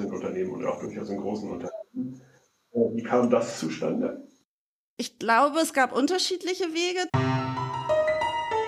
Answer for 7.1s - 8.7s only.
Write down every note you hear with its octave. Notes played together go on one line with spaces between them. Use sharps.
C3
E6
B5
A#5
D#5
B6
A#5
A4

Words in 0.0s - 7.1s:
in Unternehmen oder auch durchaus in großen Unternehmen. Äh, wie kam das zustande? Ich glaube, es gab unterschiedliche Wege.